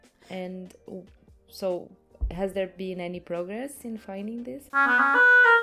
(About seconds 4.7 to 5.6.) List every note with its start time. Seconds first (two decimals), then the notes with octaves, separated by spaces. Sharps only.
4.75 C#4
4.87 B3
4.99 C#4
5.14 B4
5.45 A#4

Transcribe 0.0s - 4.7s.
And so, has there been any progress in finding this?